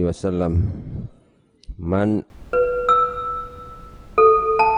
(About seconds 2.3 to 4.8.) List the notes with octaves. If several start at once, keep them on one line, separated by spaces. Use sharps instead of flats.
B4
E6
A4
A5